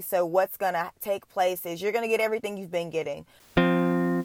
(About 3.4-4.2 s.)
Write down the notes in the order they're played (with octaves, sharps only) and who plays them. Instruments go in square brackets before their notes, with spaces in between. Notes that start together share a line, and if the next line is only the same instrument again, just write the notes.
[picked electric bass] F3 C4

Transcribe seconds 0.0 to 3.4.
So what's going to take place is you're going to get everything you've been getting.